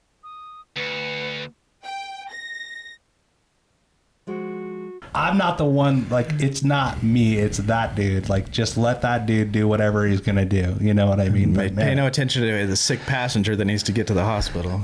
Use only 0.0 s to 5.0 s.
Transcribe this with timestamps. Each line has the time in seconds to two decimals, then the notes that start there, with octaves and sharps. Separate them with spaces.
0.23 D#6
0.76 D2 B4 C#7
1.83 G5
2.30 A#6
4.27 F3 G#3 F#4